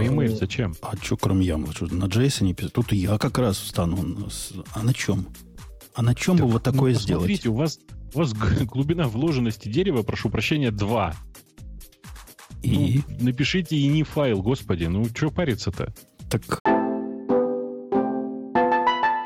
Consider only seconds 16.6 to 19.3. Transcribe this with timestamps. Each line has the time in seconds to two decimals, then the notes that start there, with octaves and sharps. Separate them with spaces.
16.65 A3 C4 E4 G4 A5
17.29 B3 D4 G4
17.92 A3 C4 G4
18.55 B3 F4 A5
18.72 A5
18.87 B5
19.03 A5